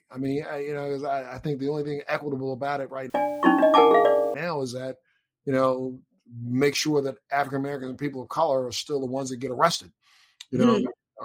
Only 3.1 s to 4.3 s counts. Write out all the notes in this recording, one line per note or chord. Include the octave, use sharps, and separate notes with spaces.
D4 D5 G#5
C#4 D#4 E4 C#6
D4 D#5
A#4 F#5 G#5 A5 D6
G#4 F5
D5